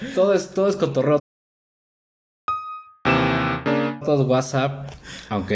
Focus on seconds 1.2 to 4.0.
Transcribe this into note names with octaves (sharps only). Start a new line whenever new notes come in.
D#6
D#2 C3 E3 E7
C#3 A#3 D4